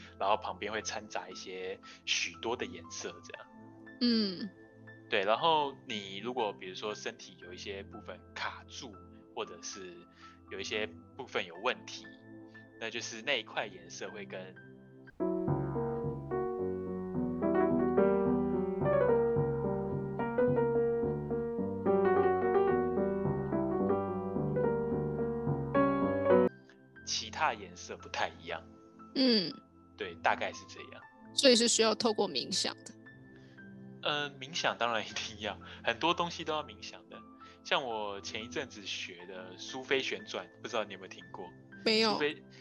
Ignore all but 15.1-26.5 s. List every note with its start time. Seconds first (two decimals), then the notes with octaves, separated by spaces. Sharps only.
15.20 F#3 E4
15.47 C#2
15.75 A#3
16.04 C#2
16.31 A#3 F#4
16.59 F#2
16.87 F#3
17.14 E2
17.42 G3 E4
17.55 F#4
17.60 E4
17.70 E2
17.79 F#4
17.97 G3 A#3 G4
18.25 E2
18.53 F#3
18.81 C#2 D5
18.93 C#5
19.01 B4
19.08 A#3 A#4
19.36 C#2
19.64 G3
19.92 C#2
20.19 A#3 A#4
20.38 B3 B4
20.47 C#2
20.56 A#3 A#4
20.75 A#3
21.02 D2
21.30 A#3
21.58 G2
21.86 F#3 G3 G4
22.05 F#4
22.14 F#2 G4
22.23 F#4
22.42 A#3 F#4
22.54 G4
22.67 E2 F#4
22.97 G3
23.25 C#2
23.52 G3 E4
23.71 F#4
23.80 G2
23.89 G3 G4
24.08 F#3
24.35 D2
24.56 B4
24.63 G3 A#3 A#4
24.91 D2
25.18 A#3
25.47 C#2
25.75 G3 C#4 C#5
26.02 G2
26.25 C#5
26.30 F#3 B3 B4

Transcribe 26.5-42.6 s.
其他颜色不太一样。嗯，对，大概是这样。所以是需要透过冥想的。呃，冥想当然一定要，很多东西都要冥想的。像我前一阵子学的苏菲旋转，不知道你有没有听过？没有，苏菲